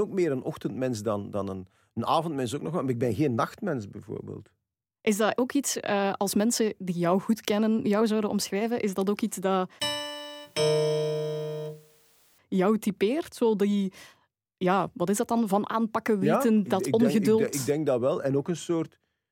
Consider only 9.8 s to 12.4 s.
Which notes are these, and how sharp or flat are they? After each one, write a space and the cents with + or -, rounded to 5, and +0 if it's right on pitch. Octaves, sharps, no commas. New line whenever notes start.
D4 +0 B5 +0
D#3 -30 E4 +0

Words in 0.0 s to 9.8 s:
ook meer een ochtendmens dan, dan een, een avondmens ook nog, maar ik ben geen nachtmens bijvoorbeeld. Is dat ook iets, uh, als mensen die jou goed kennen, jou zouden omschrijven, is dat ook iets dat